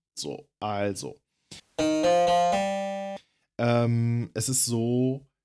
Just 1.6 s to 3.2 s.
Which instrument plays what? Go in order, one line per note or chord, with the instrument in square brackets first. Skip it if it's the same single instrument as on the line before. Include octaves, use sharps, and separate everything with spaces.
[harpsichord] D#3
F3
F3
G3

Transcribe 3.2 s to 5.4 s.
Ähm, es ist so,